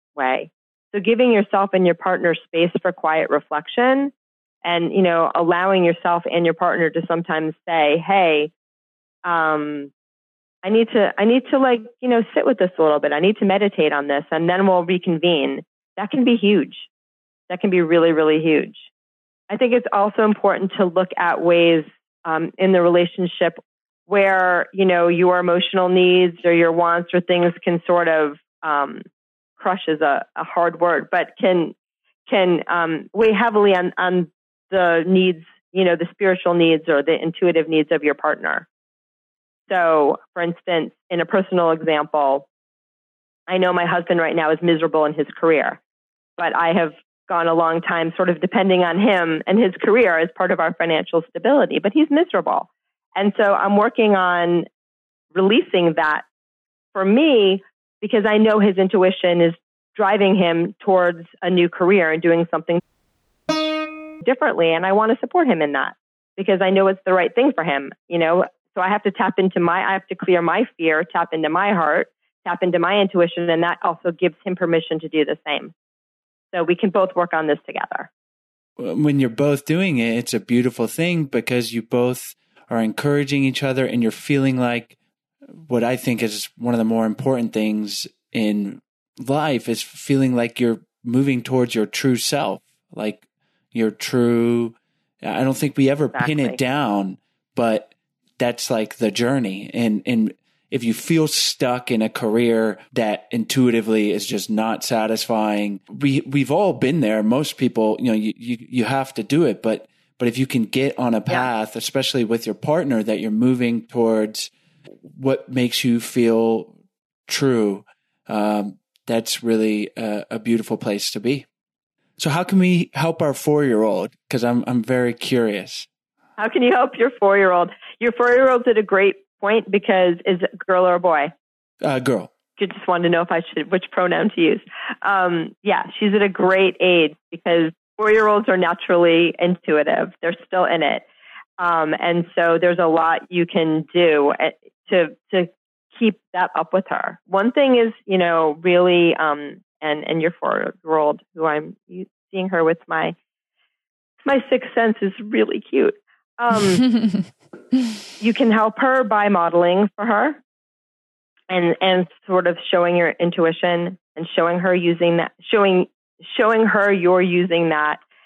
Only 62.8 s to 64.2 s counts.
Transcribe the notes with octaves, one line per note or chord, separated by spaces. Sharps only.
D#4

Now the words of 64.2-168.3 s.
differently. And I want to support him in that because I know it's the right thing for him. You know, so I have to tap into my, I have to clear my fear, tap into my heart, tap into my intuition, and that also gives him permission to do the same. So we can both work on this together. When you're both doing it, it's a beautiful thing because you both are encouraging each other and you're feeling like what I think is one of the more important things in life is feeling like you're moving towards your true self, like your true. I don't think we ever exactly. pin it down, but that's like the journey. And, and if you feel stuck in a career that intuitively is just not satisfying, we, we've all been there. Most people, you know, you, you, you have to do it, but, but if you can get on a path, yeah. especially with your partner that you're moving towards what makes you feel true, um, that's really a, a beautiful place to be. So how can we help our four year old? Cause I'm, I'm very curious. How can you help your four year old? Your four year old's at a great point because is it girl or a boy? Uh, girl. You just wanted to know if I should which pronoun to use. Um, yeah, she's at a great age because four year olds are naturally intuitive. They're still in it, um, and so there's a lot you can do eh, to to keep that up with her. One thing is, you know, really, um, and and your four year old who I'm seeing her with my my sixth sense is really cute. Um, you can help her by modeling for her and and sort of showing your intuition and showing her using that showing showing her you're using that.